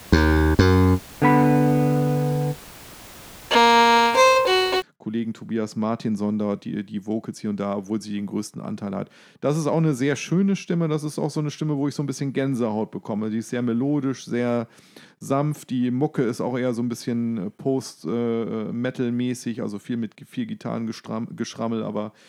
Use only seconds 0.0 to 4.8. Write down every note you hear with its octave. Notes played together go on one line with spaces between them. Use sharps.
D#2
F#2
D3 B3 B5
A#3
C5
F#4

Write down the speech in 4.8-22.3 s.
Kollegen Tobias Martinson da die, die Vocals hier und da, obwohl sie den größten Anteil hat. Das ist auch eine sehr schöne Stimme. Das ist auch so eine Stimme, wo ich so ein bisschen Gänsehaut bekomme. Die ist sehr melodisch, sehr sanft. Die Mucke ist auch eher so ein bisschen äh, Post-Metal-mäßig, äh, also viel mit viel Gitarrengeschrammel, aber